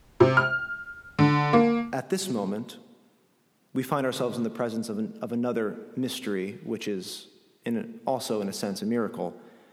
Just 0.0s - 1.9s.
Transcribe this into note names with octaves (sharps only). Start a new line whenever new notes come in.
C3
F6
D3
A#3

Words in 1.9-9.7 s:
at this moment, we find ourselves in the presence of, an, of another mystery, which is in also, in a sense, a miracle.